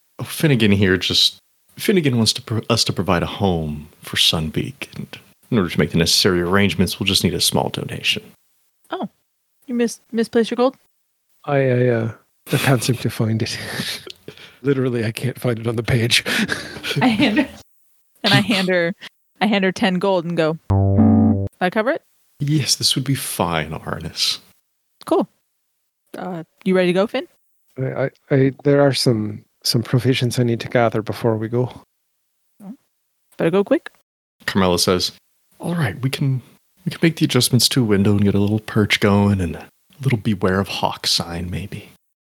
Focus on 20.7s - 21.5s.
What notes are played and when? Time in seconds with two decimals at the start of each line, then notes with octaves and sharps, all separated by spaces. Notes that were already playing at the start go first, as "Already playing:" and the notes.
Already playing: G2
20.98 A3 C#4